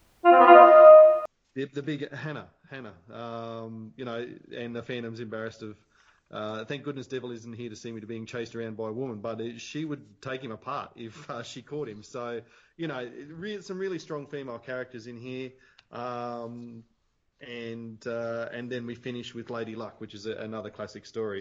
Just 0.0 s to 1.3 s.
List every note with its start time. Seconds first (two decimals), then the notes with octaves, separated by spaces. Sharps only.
0.25 F4
0.32 C4
0.39 B3
0.47 F4
0.54 D#5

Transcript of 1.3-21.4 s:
the, the big Hannah, Hannah. Um, you know, and the Phantom's embarrassed of Uh, thank goodness Devil isn't here to see me to being chased around by a woman, but it, she would take him apart if uh, she caught him. So, you know, re- some really strong female characters in here. Um, and uh, and then we finish with Lady Luck, which is a, another classic story.